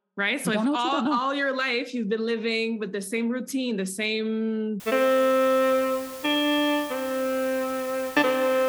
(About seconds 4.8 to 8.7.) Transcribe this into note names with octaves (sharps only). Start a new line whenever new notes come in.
A3
C4
D4
C4
D4
C4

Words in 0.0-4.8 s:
right? So if all, all your life you've been living with the same routine, the same